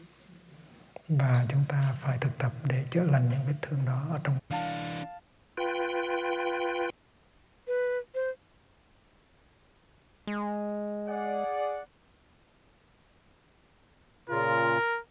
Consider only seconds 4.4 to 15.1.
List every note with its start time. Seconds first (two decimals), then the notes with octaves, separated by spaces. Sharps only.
4.51 E3 D4 F5 A5
5.57 F4 B4 G5
7.68 B4
8.15 C5
10.27 G#3
11.08 G#4 D5 F#5
14.29 A#2 C#3 F4 A#4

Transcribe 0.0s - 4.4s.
và chúng ta phải thực tập để chữa lành những vết thương đó ở trong